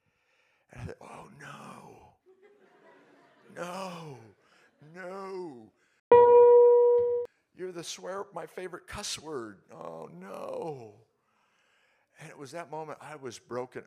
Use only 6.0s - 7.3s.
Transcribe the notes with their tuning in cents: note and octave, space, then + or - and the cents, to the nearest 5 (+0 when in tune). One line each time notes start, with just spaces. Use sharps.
B4 -40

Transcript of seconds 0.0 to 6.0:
And I said, Oh, no. No, no.